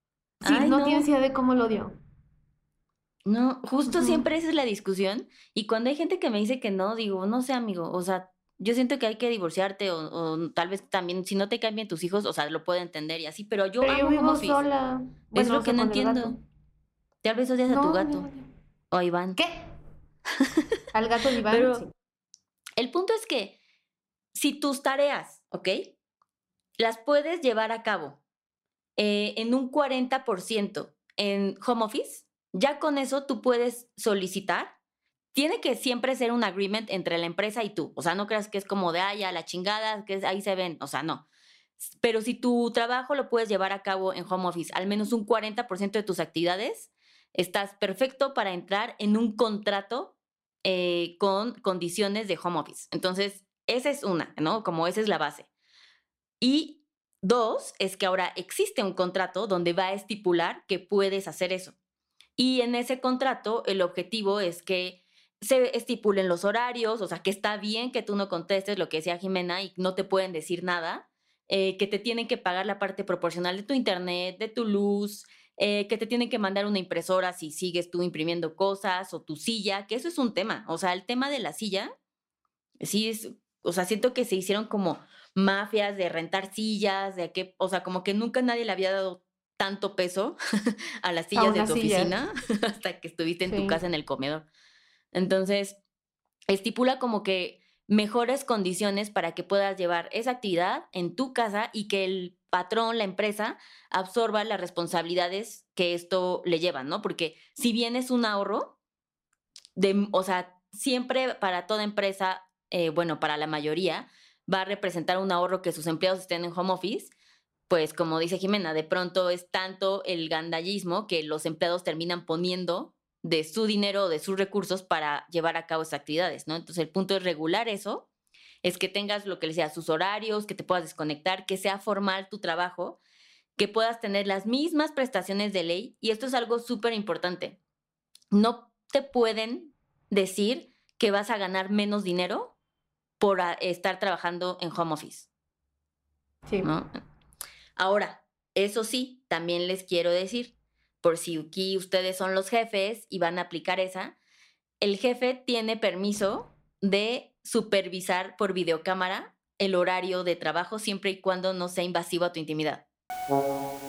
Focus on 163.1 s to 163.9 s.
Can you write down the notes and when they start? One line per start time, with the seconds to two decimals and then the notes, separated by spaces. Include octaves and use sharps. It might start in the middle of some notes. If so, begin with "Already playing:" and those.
Already playing: F#5
163.30 C#3